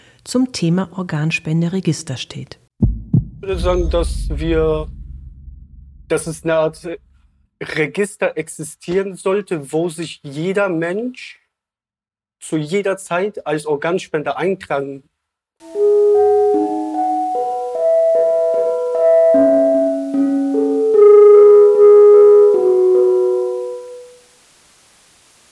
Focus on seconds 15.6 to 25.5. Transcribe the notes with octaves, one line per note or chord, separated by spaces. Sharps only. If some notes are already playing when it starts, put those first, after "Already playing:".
Already playing: E4
G#4
F#5
D#4
F#5
B4
E5
B4
B4
E5
C#4
C#4
C#4
A4
G#4
B4
G#4
B4
F#4
B4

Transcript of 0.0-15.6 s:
zum Thema Organspende Register steht. würde sagen, dass wir, dass es eine Art Register existieren sollte, wo sich jeder Mensch zu jeder Zeit als Organspender eintragen